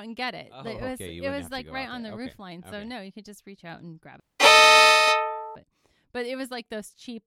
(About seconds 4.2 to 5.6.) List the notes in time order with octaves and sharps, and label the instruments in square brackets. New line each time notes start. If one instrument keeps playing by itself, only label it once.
[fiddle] A4 D#5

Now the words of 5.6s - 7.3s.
it. But it was like those cheap